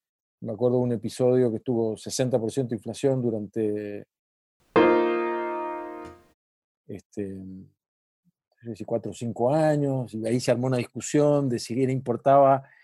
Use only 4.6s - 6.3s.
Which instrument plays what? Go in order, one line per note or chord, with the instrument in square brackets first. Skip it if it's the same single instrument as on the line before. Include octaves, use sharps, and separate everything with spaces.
[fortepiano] A#3 D#4 F4 C5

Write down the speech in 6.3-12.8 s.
este, cuatro o cinco años, y ahí se armó una discusión de si bien importaba